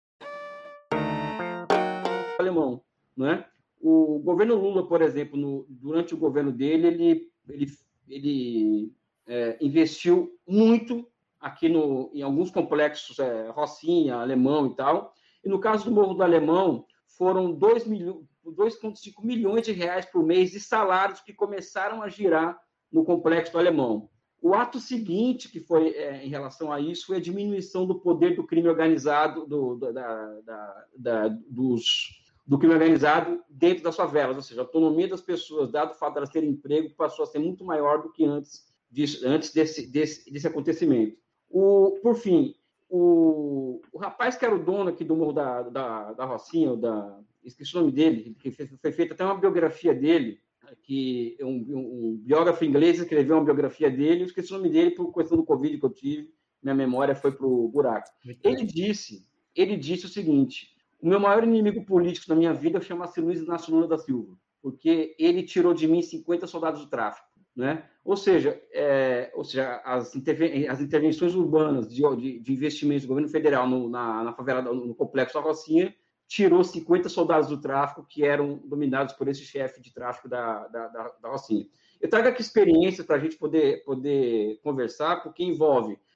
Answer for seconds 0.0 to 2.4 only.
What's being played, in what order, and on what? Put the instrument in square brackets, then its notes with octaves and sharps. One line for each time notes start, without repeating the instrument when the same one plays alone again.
[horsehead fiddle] D5
[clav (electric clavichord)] D2 D#3 [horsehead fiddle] A3 A#5 [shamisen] A#4
[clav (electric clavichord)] F3
[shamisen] D#3 A3 A#3 [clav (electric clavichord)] F#3 [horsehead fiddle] F#4 G5
[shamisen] F3 [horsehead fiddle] A#4 F#5